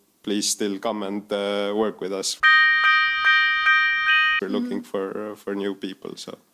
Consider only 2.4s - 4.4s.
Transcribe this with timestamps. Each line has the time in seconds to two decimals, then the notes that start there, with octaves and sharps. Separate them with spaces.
2.43 D#6 G6 A#6 D7 G7
2.84 D#6 G6 A#6 D7 G7
3.25 D#6 G6 A#6 D7 G7
3.66 D#6 G6 A#6 D7 G7
4.06 G6 A#6 D#7 F#7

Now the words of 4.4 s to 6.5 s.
We're looking mm -hmm. for uh, for new people. So.